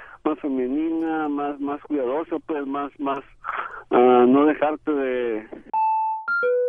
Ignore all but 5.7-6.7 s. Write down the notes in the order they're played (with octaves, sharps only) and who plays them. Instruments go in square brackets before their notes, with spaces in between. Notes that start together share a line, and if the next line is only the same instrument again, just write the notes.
[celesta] A5
F6
B4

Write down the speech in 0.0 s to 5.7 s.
más femenina, más más cuidadoso, pues más más ah, no dejarte de,